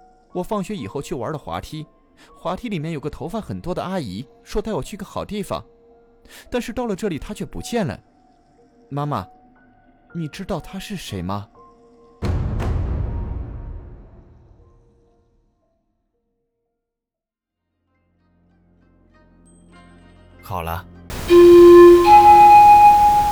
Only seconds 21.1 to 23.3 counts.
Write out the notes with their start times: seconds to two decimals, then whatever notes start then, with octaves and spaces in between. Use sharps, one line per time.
21.29 F4
22.06 G#5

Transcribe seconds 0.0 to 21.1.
我放学以后去玩了滑梯，滑梯里面有个头发很多的阿姨，说带我去个好地方，但是到了这里，她却不见了。妈妈。你知道他是谁吗？好了，